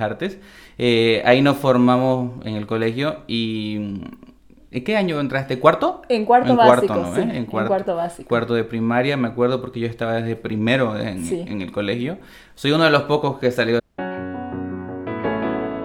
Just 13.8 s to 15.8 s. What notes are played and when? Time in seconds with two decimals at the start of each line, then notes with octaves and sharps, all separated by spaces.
13.98 F#3 C#4 F#4
14.17 F#2
14.34 B3
14.52 F#2
14.71 F#3
14.88 F#2
15.07 A2 B3 E4
15.24 A1 A3 C#4
15.42 F#3 B3 E4
15.61 A3